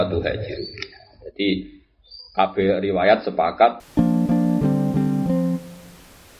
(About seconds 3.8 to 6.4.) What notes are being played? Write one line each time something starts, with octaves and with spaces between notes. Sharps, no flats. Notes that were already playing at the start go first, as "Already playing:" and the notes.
F3 A#3 D4
F3 A#3 D4
D3 G3 C4
D3 G3 C4
F3 C4